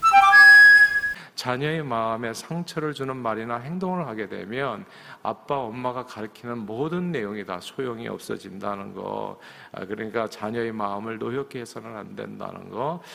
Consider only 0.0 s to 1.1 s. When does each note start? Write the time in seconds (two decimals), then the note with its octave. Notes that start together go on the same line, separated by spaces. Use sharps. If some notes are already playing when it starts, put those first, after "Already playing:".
0.03 E6
0.13 G5
0.22 D6
0.32 G#6